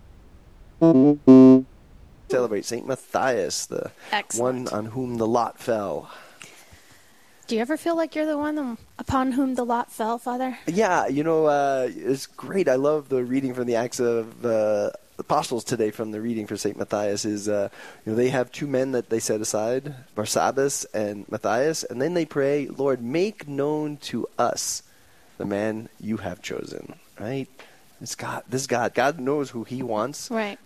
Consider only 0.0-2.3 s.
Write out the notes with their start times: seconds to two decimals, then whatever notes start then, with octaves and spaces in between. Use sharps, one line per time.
0.81 E3
0.93 C3
1.04 D3
1.27 C3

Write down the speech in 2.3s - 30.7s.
celebrate Saint Matthias, the Excellent. one on whom the lot fell. Do you ever feel like you're the one upon whom the lot fell, Father? Yeah, you know, uh, it's great. I love the reading from the Acts of uh, Apostles today from the reading for St. Matthias is, uh, you know, they have two men that they set aside, Barsabbas and Matthias, and then they pray, Lord, make known to us the man you have chosen, right? It's God. This God. God knows who he wants Right.